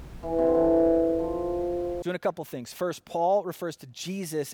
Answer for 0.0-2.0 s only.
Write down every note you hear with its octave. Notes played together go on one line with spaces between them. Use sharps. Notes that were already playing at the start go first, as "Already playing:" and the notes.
E3
C3
D3
E3
F3
F3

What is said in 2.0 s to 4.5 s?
doing a couple things. First, Paul refers to Jesus